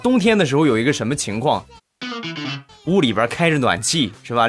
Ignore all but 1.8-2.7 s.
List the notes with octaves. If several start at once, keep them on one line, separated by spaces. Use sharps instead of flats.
B3
A#3
E3
D3
C3
C#3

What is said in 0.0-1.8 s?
冬天的时候有一个什么情况？